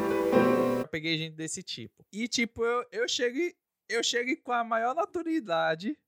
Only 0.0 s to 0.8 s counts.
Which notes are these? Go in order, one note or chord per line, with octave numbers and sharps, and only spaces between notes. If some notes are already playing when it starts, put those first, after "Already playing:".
Already playing: A2 E3 G3
B4
B2 G3 C4 C5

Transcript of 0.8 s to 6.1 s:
peguei gente desse tipo. E tipo, eu, eu chego eu chego com a maior naturalidade